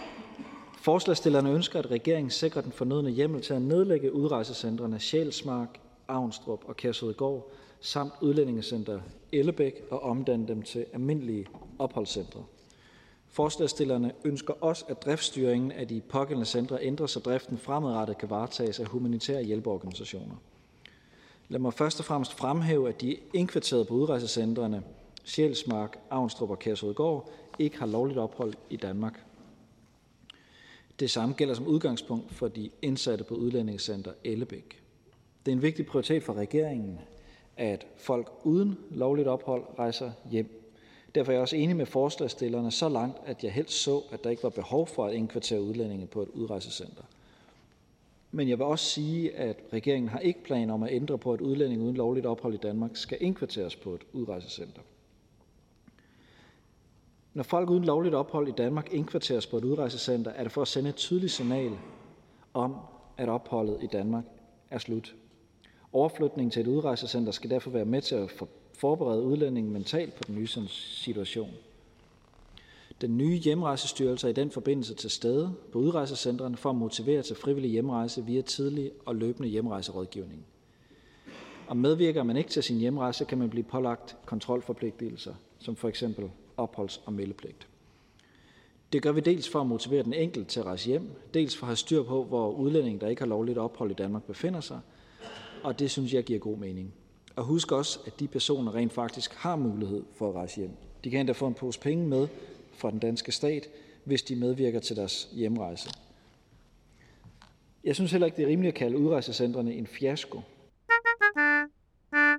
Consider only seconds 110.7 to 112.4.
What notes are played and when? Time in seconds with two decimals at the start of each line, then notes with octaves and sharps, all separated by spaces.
110.90 A#4
111.05 A#4
111.22 G#4
111.37 D4
112.14 D4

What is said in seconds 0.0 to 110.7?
Forslagsstillerne ønsker, at regeringen sikrer den fornødne hjemmel til at nedlægge udrejsecentrene Sjælsmark, Avnstrup og Kærshovedgård samt Udlændingecenter Ellebæk og omdanne dem til almindelige opholdscentre. Forslagsstillerne ønsker også, at driftsstyringen af de pågældende centre ændres, så driften fremadrettet kan varetages af humanitære hjælpeorganisationer. Lad mig først og fremmest fremhæve, at de indkvarterede på udrejsecentrene Sjælsmark, Avnstrup og Kærshovedgård ikke har lovligt ophold i Danmark. Det samme gælder som udgangspunkt for de indsatte på Udlændingecenter Ellebæk. Det er en vigtig prioritet for regeringen, at folk uden lovligt ophold rejser hjem. Derfor er jeg også enig med forslagsstillerne så langt, at jeg helst så, at der ikke var behov for at indkvartere udlændinge på et udrejsecenter. Men jeg vil også sige, at regeringen har ikke planer om at ændre på, at udlændinge uden lovligt ophold i Danmark skal indkvarteres på et udrejsecenter. Når folk uden lovligt ophold i Danmark indkvarteres på et udrejsecenter, er det for at sende et tydeligt signal om, at opholdet i Danmark er slut. Overflytningen til et udrejsecenter skal derfor være med til at forberede udlændingen mentalt på den nye situation. Den nye hjemrejsestyrelse er i den forbindelse til stede på udrejsecentrene for at motivere til frivillig hjemrejse via tidlig og løbende hjemrejserådgivning. Og medvirker man ikke til sin hjemrejse, kan man blive pålagt kontrolforpligtelser, som for eksempel opholds- og meldepligt. Det gør vi dels for at motivere den enkelte til at rejse hjem, dels for at have styr på, hvor udlændinge, der ikke har lovligt ophold i Danmark, befinder sig, og det synes jeg giver god mening. Og husk også, at de personer rent faktisk har mulighed for at rejse hjem. De kan endda få en pose penge med fra den danske stat, hvis de medvirker til deres hjemrejse. Jeg synes heller ikke, det er rimeligt at kalde udrejsecentrene en fiasko.